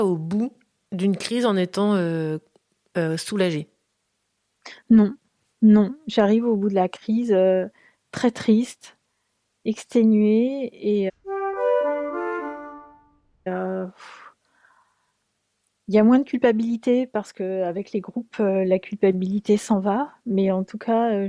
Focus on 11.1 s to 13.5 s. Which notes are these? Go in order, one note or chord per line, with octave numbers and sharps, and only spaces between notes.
G4
B4 D5
D4
F4 A4
D4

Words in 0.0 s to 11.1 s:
au bout d'une crise en étant euh, soulagée? Non, non, j'arrive au bout de la crise euh, très triste, exténuée et